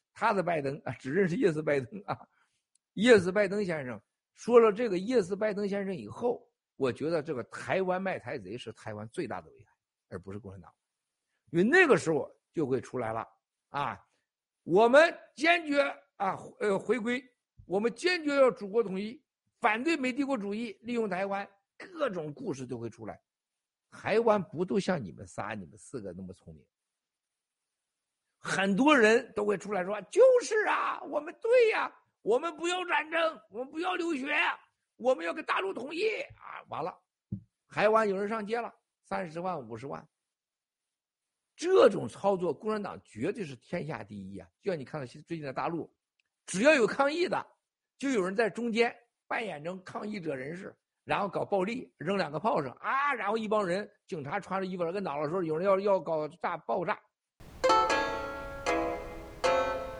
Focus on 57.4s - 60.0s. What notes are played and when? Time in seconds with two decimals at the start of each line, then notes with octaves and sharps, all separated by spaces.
57.64 C5
57.69 F#4 A4
57.90 D#3 A3 C#4
58.66 C#3 E3 G#3
59.44 C#3 F#3 A3 C4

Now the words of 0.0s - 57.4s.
他的拜登啊，只认识叶斯拜登啊。叶斯拜登先生说了这个叶斯拜登先生以后，我觉得这个台湾卖台贼是台湾最大的危害，而不是共产党，因为那个时候就会出来了啊。我们坚决啊，呃，回归，我们坚决要祖国统一，反对美帝国主义利用台湾，各种故事都会出来。台湾不都像你们仨、你们四个那么聪明？很多人都会出来说：“就是啊，我们对呀，我们不要战争，我们不要留学，我们要跟大陆统一啊！”完了，台湾有人上街了，三十万、五十万。这种操作，共产党绝对是天下第一啊！就像你看到最近的大陆，只要有抗议的，就有人在中间扮演成抗议者人士，然后搞暴力，扔两个炮声啊，然后一帮人警察穿着衣服跟恼了，说有人要要搞炸爆炸。